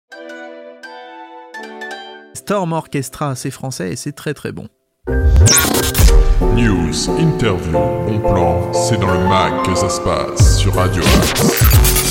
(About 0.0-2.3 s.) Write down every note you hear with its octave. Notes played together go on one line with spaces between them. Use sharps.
B3 E4 B4 D5 G5
F#5
E4 B4 F#5 G5 A5
A3 D4 F#4 A5
G5
A5
G5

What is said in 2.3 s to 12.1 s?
Storm Orchestra, c'est français et c'est très très bon. News, interview, bon plan, c'est dans le mag que ça se passe sur Radio.